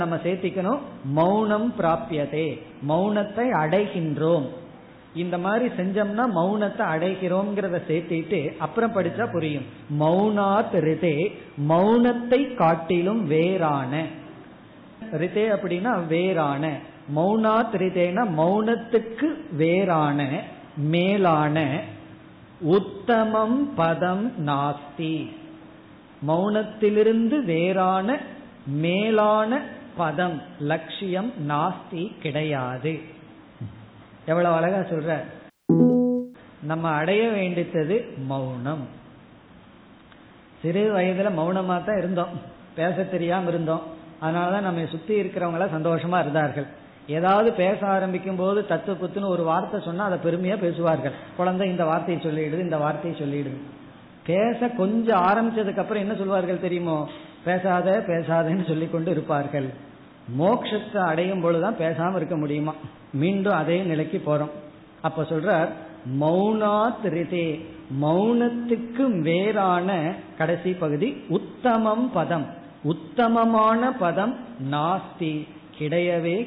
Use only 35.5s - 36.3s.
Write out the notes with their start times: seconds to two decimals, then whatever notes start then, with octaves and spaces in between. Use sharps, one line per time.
35.69 E3
35.79 B3
35.90 B3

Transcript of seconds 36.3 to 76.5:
நம்ம அடைய வேண்டித்தது மௌனம். சிறு வயதுல மௌனமா தான் இருந்தோம். பேச தெரியாம இருந்தோம். அதனாலதான் நம்ம சுத்தி இருக்கிறவங்கள சந்தோஷமா இருந்தார்கள். ஏதாவது பேச ஆரம்பிக்கும் போது தத்து புத்துன்னு ஒரு வார்த்தை சொன்னா அதை பெருமையா பேசுவார்கள். குழந்தை இந்த வார்த்தையை சொல்லிடுது இந்த வார்த்தையை சொல்லிடுது. பேச கொஞ்சம் ஆரம்பிச்சதுக்கு அப்புறம் என்ன சொல்வார்கள் தெரியுமோ? பேசாத பேசாதன்னு சொல்லி கொண்டு இருப்பார்கள். மோட்சத்தை அடையும் பொழுதுதான் பேசாம இருக்க முடியுமா? மீண்டும் அதே நிலைக்கு போறோம். அப்ப சொல்றார் மௌனாத் ரிதே மௌனத்துக்கு வேறான கடைசி பகுதி உத்தமம் பதம் உத்தமமான பதம் நாஸ்தி கிடையவே